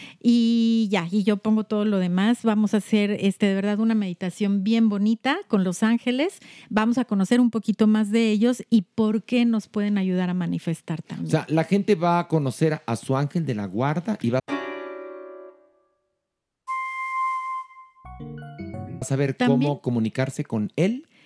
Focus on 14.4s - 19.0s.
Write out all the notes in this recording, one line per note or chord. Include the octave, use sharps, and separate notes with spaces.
G#3 C#4 D4 E4 F#4 G4
C6
B1 F#5 C#6
D3 A#3
F5 F#6
F#2 G3 E4 C#7
G2 A#2 C#3 C#5 F#5
C3 E3 F3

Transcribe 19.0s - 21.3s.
a saber También- cómo comunicarse con él.